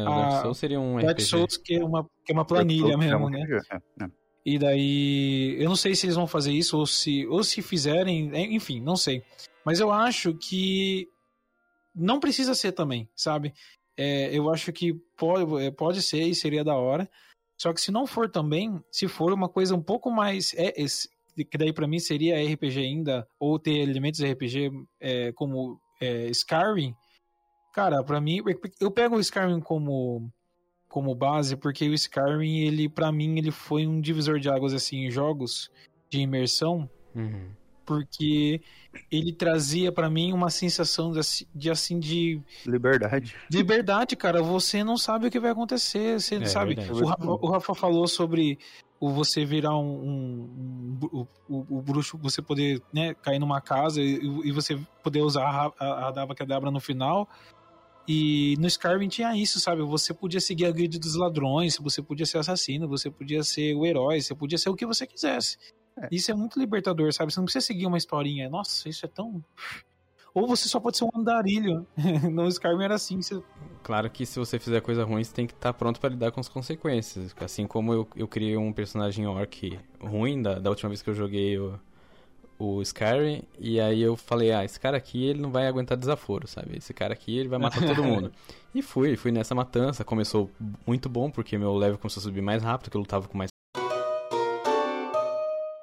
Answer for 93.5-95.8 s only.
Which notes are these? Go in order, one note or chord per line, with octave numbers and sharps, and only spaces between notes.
F#4 B4
D#5
F4 A#4
C4 D4 F#4 A4
D#5